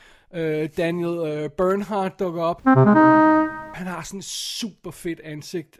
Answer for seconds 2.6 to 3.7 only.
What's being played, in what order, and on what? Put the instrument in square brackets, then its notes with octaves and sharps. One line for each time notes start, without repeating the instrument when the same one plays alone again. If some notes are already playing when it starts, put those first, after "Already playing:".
[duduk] C4
C3
G#3
D#4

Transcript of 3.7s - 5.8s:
Han har sådan super fedt ansigt.